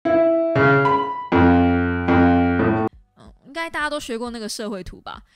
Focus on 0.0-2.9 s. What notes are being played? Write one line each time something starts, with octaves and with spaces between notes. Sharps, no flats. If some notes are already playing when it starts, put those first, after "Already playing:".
E4
C#3
B5
F2
F2
A2